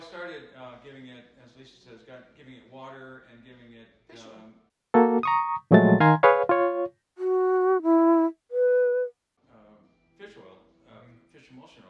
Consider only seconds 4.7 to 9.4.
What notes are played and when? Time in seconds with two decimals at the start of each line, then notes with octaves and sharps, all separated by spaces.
4.94 A#3 F#4 A4
5.23 A#5 C#6 D#6
5.71 A#2 F3 F#3 G#3 A3 A6
6.00 D#3 F5 G#5 A#5 C6 G#6
6.23 G#4 B4 C#5 F5
6.49 F4 C#5
7.18 F#4
7.83 E4
8.51 B4